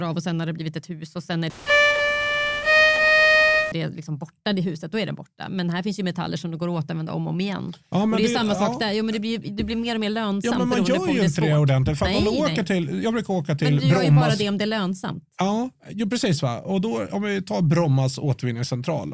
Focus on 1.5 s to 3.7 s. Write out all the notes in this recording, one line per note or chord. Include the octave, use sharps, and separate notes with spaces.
D5
D5
D#5
D#5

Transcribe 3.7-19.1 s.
det liksom borta i huset, då är det borta. Men här finns ju metaller som det går att återvända om och om igen. Ja, men det är det, samma ja. sak där. Jo, men det, blir, det blir mer och mer lönsamt. Ja, men man gör ju inte det ordentligt. För nej, man åker till, jag brukar åka till Men du gör ju bara det om det är lönsamt. Ja, precis. Va? Och då, om vi tar Brommas återvinningscentral,